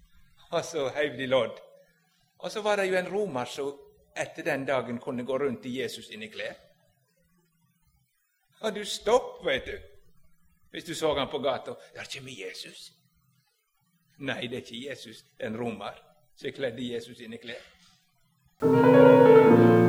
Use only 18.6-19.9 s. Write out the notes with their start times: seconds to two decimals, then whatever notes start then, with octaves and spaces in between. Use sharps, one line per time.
18.62 C3 D#3 A4
18.73 A#4
18.83 B4
18.94 C#5
19.00 A#4
19.05 B4
19.16 A#4
19.26 A4
19.36 A4
19.46 A#2 F3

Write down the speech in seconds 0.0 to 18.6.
Og så heiv de lodd. Og så var det jo en romer som etter den dagen kunne gå rundt i Jesus sine klær. Og du stopp, vet du, hvis du så han på gata. Det er ikke med Jesus. Nei, det er ikke Jesus, det er en romer som kledde Jesus sine klær.